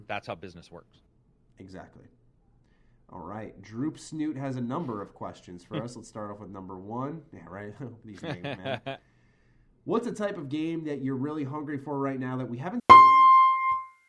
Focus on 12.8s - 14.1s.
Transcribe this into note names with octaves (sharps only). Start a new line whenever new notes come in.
C6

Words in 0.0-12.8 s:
that's how business works. Exactly. All right. Droop Snoot has a number of questions for us. Let's start off with number one. Yeah, right. These names, man. What's a type of game that you're really hungry for right now that we haven't